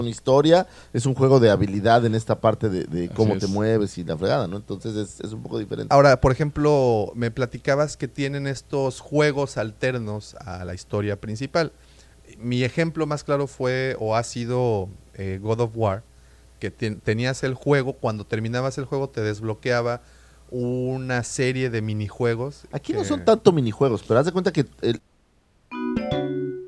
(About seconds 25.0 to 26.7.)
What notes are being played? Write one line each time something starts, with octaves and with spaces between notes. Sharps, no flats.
B3 D#4 F#4
A3 C5 D5 F#5
C#3 C#4 D4 F#4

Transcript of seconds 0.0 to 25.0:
una historia, es un juego de habilidad en esta parte de, de cómo Así te es. mueves y la fregada, ¿no? Entonces es, es un poco diferente. Ahora, por ejemplo, me platicabas que tienen estos juegos alternos a la historia principal. Mi ejemplo más claro fue o ha sido eh, God of War, que ten- tenías el juego, cuando terminabas el juego te desbloqueaba una serie de minijuegos. Aquí no son tanto minijuegos, pero haz de cuenta que el,